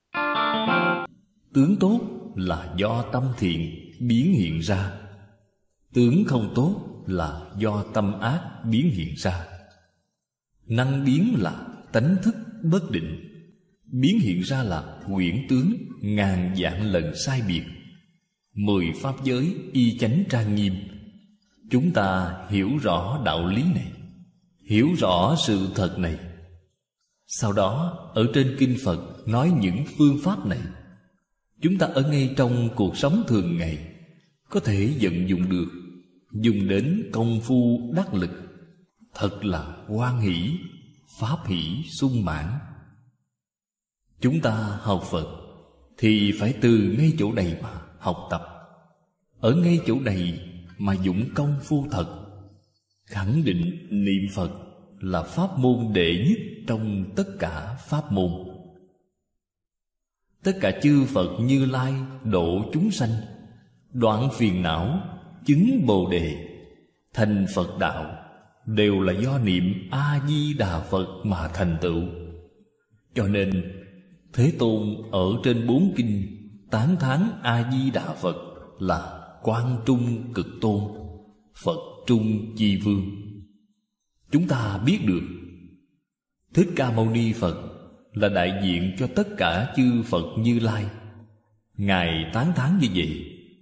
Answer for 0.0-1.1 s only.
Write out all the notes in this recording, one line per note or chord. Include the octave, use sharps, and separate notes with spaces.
D4 F4
A3 D4 A#4
A3
D#2 F3 C4 C#4 F5 G5